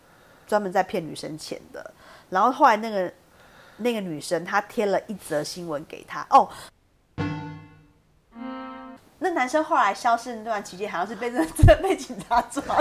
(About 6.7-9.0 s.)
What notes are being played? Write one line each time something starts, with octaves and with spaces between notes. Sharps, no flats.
G2 D#3 D4
A#3 C4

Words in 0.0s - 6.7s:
专门在骗女生钱的。然后后来那个那个女生，她贴了一则新闻给他，哦，